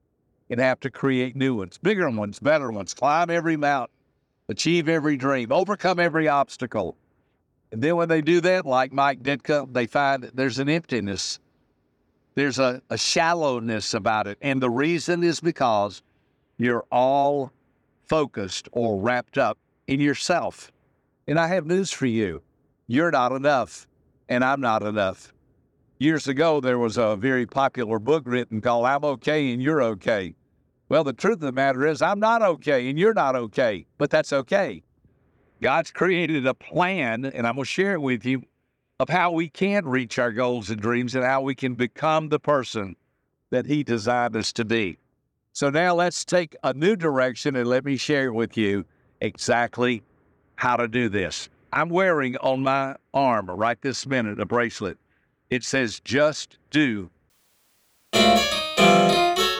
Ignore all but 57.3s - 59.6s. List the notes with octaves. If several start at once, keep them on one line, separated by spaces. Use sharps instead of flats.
C#2 A2 D4 F#4 F5 B5
C#5 D5
D#4
D3 E3 F3 G3 B3
D#4 F4
F#4 A4 C#5